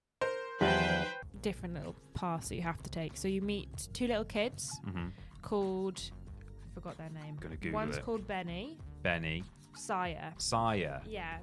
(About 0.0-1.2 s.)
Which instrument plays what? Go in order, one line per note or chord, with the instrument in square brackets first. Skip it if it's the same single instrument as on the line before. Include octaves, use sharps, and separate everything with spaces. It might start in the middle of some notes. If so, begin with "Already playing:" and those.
[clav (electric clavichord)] A#4 [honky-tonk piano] C5
[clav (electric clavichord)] E2 [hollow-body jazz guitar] D#3 F3 D#4 [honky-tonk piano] G3 [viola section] B4 C5 G5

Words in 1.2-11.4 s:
different little paths that you have to take. So you meet two little kids hmm called I forgot their name. Gonna Google One's it. called Beni, Beni. Saiya. Saiya. Yeah,